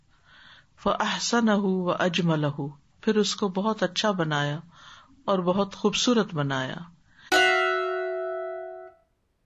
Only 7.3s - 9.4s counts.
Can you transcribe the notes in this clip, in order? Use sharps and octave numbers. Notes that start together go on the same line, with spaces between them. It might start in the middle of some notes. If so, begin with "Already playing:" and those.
F#4 E5 F5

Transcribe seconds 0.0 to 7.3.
وہ احسن و ہو پھر اس کو بہت اچھا بنایا اور بہت خوبصورت بنایا